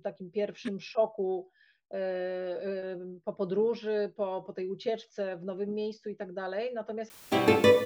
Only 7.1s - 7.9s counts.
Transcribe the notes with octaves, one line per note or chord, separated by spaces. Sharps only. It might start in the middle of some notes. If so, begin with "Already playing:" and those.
B2 G3 C4 E4 G4
F4 A4
B4 D5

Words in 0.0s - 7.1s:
takim pierwszym szoku po podróży, po, po tej ucieczce w nowym miejscu i tak dalej. Natomiast